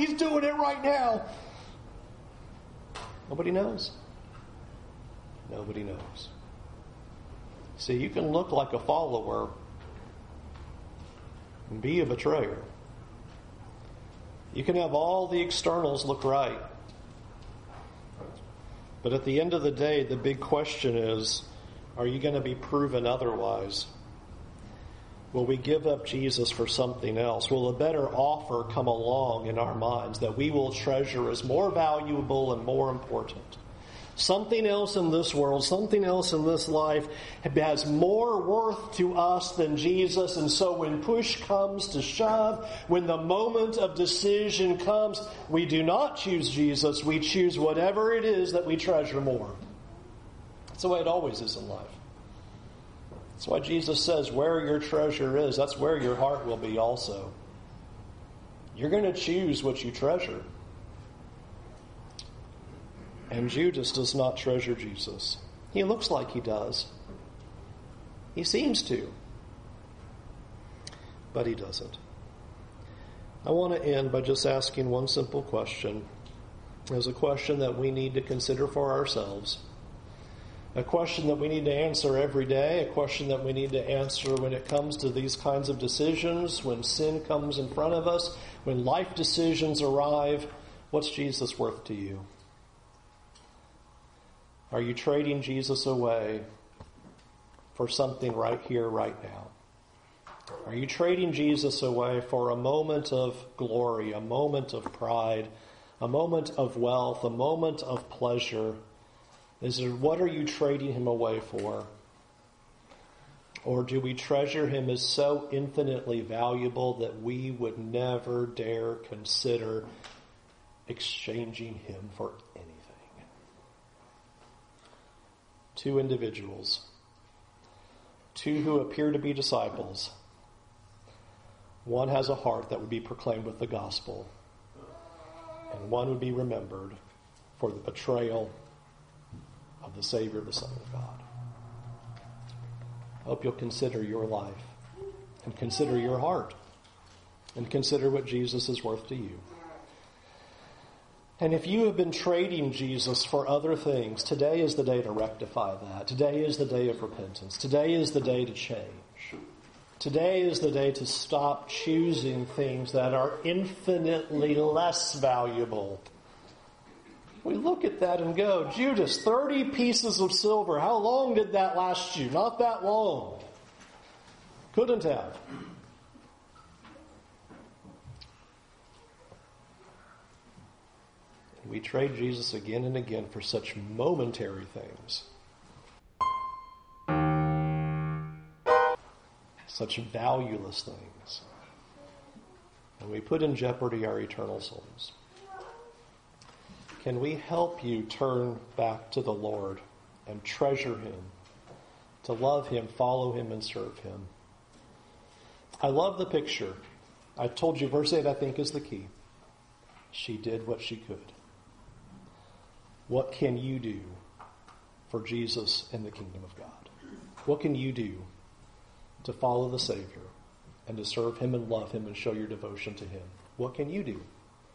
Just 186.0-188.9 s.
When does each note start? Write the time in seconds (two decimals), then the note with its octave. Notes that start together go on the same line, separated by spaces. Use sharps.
186.21 C6
187.08 D#2
188.66 A#4 B4 D#5 G5 C6